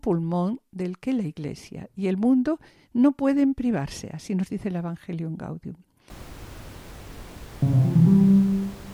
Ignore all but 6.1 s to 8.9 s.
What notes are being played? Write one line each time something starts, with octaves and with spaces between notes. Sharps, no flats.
C#3
C3
F3
E3
G3